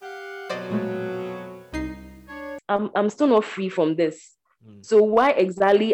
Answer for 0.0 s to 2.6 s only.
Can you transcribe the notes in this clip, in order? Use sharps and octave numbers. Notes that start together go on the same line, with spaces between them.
G4 F5 F#5
F2 B2 F#3 C5 D5 D#5
A#2 G#3 A3
C2 D#4 C7
D4 C#5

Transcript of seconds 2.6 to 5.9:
I'm, I'm still not free from this. Mm. so why exactly